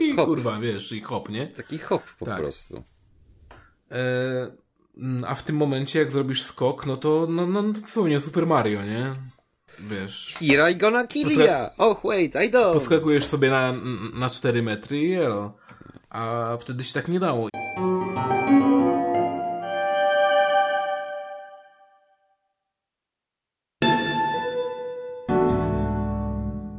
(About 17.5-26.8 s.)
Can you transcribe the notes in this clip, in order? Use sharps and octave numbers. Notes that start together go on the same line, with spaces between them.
G5
F#3
G4
C3
G5
C#4
B3
F3
F5
D5 G5
A5
B4
E3 A3 B3 D4 F#4
C2 G#2 E3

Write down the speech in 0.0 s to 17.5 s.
Ui, hop. kurwa, wiesz, i hop, nie? Taki hop po tak. prostu. E, mm, a w tym momencie, jak zrobisz skok, no to, no, no, to co, nie Super Mario, nie? Wiesz. Here I gonna kill ya! Oh, wait, I don't! Poskakujesz sobie na, na 4 metry i jelo. A wtedy się tak nie dało.